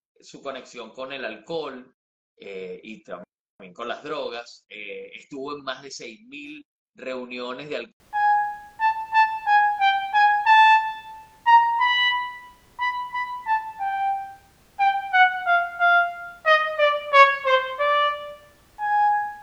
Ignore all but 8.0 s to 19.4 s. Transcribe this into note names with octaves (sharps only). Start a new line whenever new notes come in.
G#5
A5
A5
G#5
G5
G#5
A5
A#5
B5
B5
B5
A5
G5
G5
F#5
F5
F5
D#5
D5
C#5
C5
D5
G#5